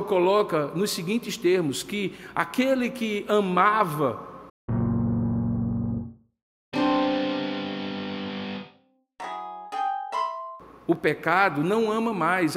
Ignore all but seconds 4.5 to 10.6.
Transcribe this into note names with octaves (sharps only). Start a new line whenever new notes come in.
F#1 B1 A#2
G3 B3 C4 D4 C5
F#3 E4 G#4
G#4 G5
E5 B5 C6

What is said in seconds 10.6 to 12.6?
o pecado não ama mais,